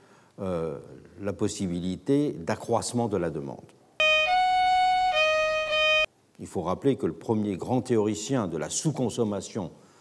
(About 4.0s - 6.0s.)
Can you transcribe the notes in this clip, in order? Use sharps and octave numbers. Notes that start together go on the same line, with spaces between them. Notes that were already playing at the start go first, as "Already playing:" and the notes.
Already playing: D#5
F#5
D#5
D#5